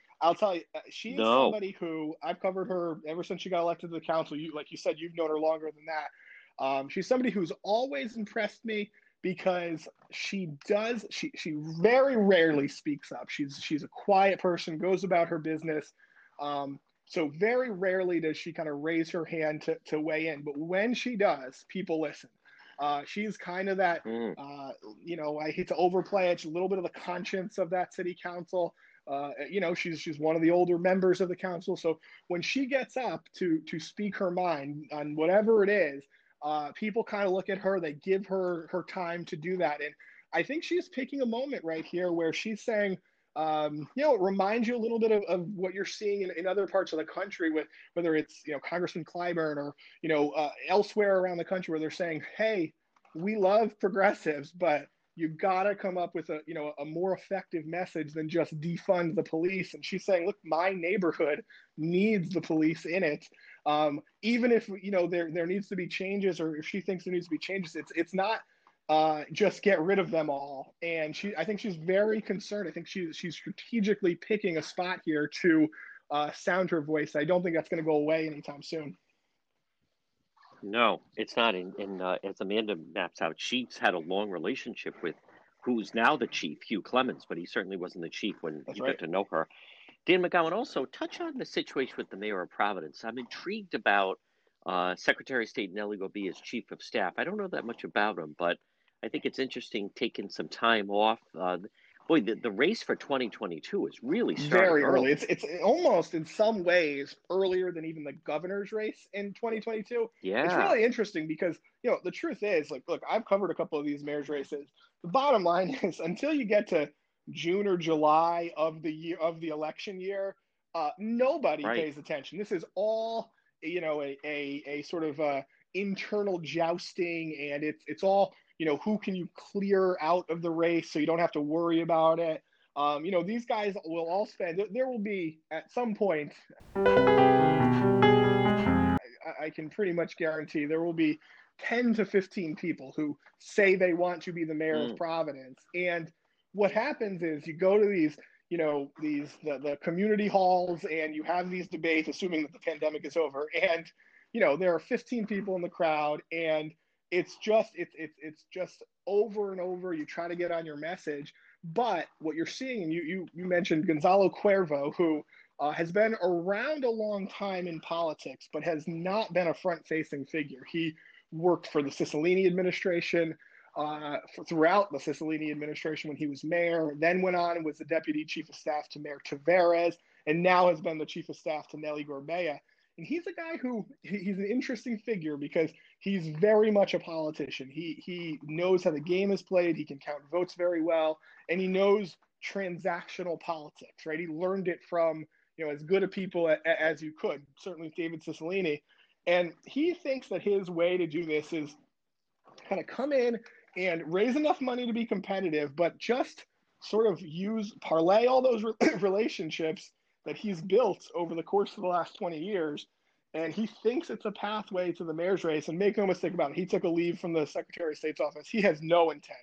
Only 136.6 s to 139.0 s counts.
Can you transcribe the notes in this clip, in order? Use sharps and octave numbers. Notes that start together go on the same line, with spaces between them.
G3
B4
C3 B4
G#4
C3 G4
D#3
B2
G3
B2 G#4
G3
G#3
F2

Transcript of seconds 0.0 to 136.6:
I'll tell you, uh, she's No. somebody who I've covered her ever since she got elected to the council. You like you said, you've known her longer than that. Um, she's somebody who's always impressed me because she does she she very rarely speaks up. She's she's a quiet person, goes about her business. Um, so very rarely does she kind of raise her hand to, to weigh in. But when she does, people listen. Uh, she's kind of that Mm. uh, you know, I hate to overplay it. A little bit of the conscience of that city council. Uh, you know, she's she's one of the older members of the council. So when she gets up to to speak her mind on whatever it is, uh, people kind of look at her. They give her her time to do that, and I think she's picking a moment right here where she's saying. Um, you know, it reminds you a little bit of, of what you're seeing in, in other parts of the country with whether it's, you know, Congressman Clyburn or, you know, uh, elsewhere around the country where they're saying, hey, we love progressives, but you've got to come up with a you know a more effective message than just defund the police. And she's saying, look, my neighborhood needs the police in it. Um, even if you know there there needs to be changes, or if she thinks there needs to be changes, it's it's not uh, just get rid of them all. And she, I think she's very concerned. I think she's she's strategically picking a spot here to uh, sound her voice. I don't think that's going to go away anytime soon. No, it's not. And, and uh, as Amanda maps out, she's had a long relationship with who's now the chief, Hugh Clements, but he certainly wasn't the chief when That's you right. got to know her. Dan McGowan, also touch on the situation with the mayor of Providence. I'm intrigued about uh, Secretary of State Nellie Gorbea as chief of staff. I don't know that much about him, but I think it's interesting taking some time off. Uh, boy, the, the race for 2022 is really starting very early. It's it's almost in some ways earlier than even the governor's race in 2022. yeah. It's really interesting because you know the truth is like look, I've covered a couple of these mayor's races. The bottom line is until you get to June or July of the year of the election year, uh, nobody Right. pays attention. This is all you know a a, a sort of uh, internal jousting, and it's it's all you know who can you clear out of the race so you don't have to worry about it. Um, you know, these guys will all spend. There will be at some point.